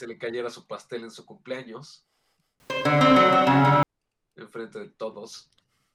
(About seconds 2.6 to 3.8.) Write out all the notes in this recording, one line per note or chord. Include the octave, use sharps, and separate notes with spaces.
C5
D3
C4
F#3
F#4
C#3
D3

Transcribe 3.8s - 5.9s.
Enfrente de todos.